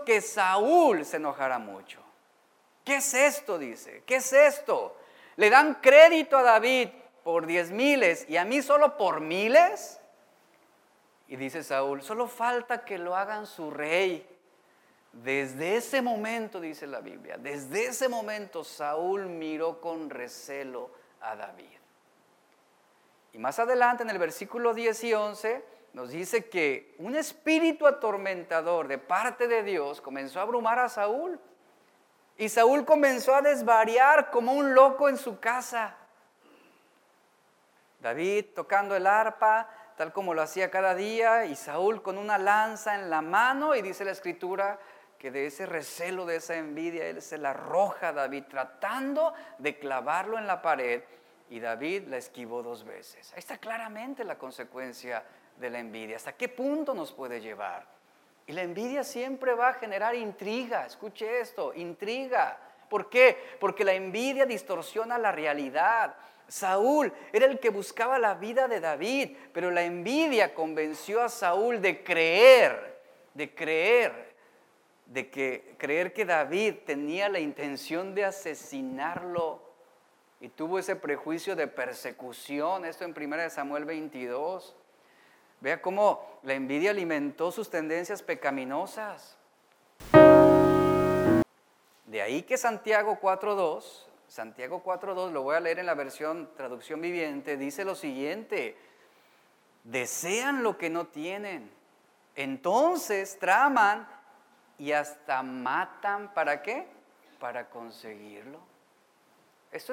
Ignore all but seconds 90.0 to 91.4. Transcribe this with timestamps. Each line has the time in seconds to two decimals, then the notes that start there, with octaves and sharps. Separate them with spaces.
90.14 F#2 C#3 F#3 C#4 D#4
91.25 A2 E3 B3